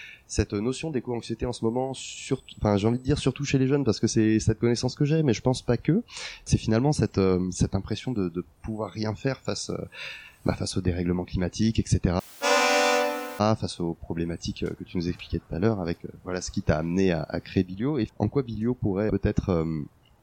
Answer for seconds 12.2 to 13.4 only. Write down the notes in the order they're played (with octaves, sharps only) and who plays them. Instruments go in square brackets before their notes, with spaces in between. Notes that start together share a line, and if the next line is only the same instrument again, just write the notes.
[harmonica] B3 C4 D4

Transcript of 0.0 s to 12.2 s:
cette notion d'éco-anxiété en ce moment, sur, enfin j'ai envie de dire surtout chez les jeunes parce que c'est cette connaissance que j'ai, mais je pense pas que. C'est finalement cette euh, cette impression de, de pouvoir rien faire face euh, bah, face au dérèglement climatique, etc.,